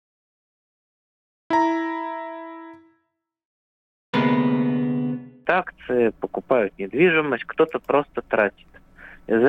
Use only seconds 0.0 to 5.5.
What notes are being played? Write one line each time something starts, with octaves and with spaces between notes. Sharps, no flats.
E4 A#5
D2 C3 G#3 A#3 B3 B4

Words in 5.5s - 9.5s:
акции, покупают недвижимость, кто-то просто тратит. Из-за